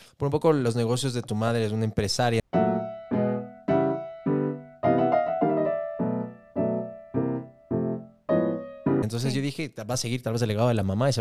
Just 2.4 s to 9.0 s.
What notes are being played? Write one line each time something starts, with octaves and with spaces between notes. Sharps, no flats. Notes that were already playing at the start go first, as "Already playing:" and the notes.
A#2 F#3 A3 E5 F#5
B2 G#3 B3
C#3 E3 G3 E5 F#5
D3 G3 B3
C3 E3 G3 B3 D#5 F5
E5 F#5
D#5 F5
E5 F#5
D#3 G3 A#3 F5
E5
D#5
D5 E5
B2 F#3 A3
B2 F#3 A3 D5 E5
C3 E3 G3 A#3
C3 F3 A3
A2 F3 G#3 B3 C#5 D#5
C#3 E3 G3 B3